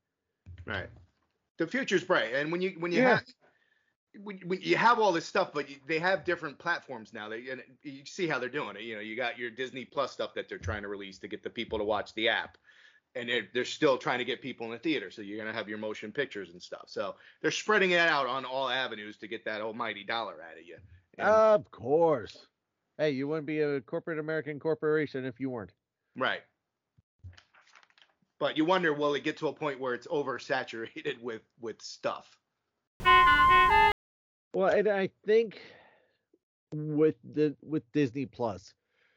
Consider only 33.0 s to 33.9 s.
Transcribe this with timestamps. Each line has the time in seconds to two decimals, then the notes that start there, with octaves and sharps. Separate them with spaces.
33.05 F#4 C6
33.26 D4
33.38 C6
33.49 F#4
33.70 G#4 A5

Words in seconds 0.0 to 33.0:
Right. The future's bright, and when you when you Yeah. have when, when you have all this stuff, but you, they have different platforms now. They and you see how they're doing it. You know, you got your Disney Plus stuff that they're trying to release to get the people to watch the app, and they're, they're still trying to get people in the theater. So you're gonna have your motion pictures and stuff. So they're spreading it out on all avenues to get that almighty dollar out of you. And- Of course. Hey, you wouldn't be a corporate American corporation if you weren't. Right. But you wonder, will it get to a point where it's oversaturated with with stuff?